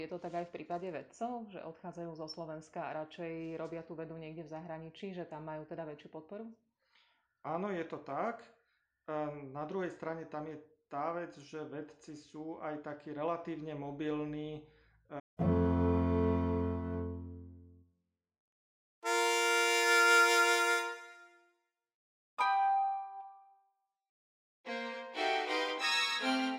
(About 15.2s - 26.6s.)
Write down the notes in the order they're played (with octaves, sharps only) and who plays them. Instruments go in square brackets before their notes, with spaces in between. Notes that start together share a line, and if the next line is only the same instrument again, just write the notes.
[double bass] F2 A3
[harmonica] F4 A#4
[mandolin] G4 G5 B5 D#6
[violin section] A#3 C5
D#4 F#4 G4 A4 E5 F5
D#4 G4 B4 F5 C6
A#5 C#6 D#6 E6 G#6 A#6
A3 C4 G4 F6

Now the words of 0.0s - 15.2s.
Je to tak aj v prípade vedcov, že odchádzajú zo Slovenska a radšej robia tú vedu niekde v zahraničí, že tam majú teda väčšiu podporu? Áno, je to tak. Na druhej strane tam je tá vec, že vedci sú aj takí relatívne mobilní,